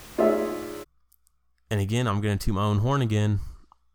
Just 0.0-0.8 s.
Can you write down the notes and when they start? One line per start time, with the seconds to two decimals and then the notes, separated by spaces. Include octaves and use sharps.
0.18 D#4 F4 G#4 C#5 D5 E5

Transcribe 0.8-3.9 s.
and again, I'm going to toot my own horn again.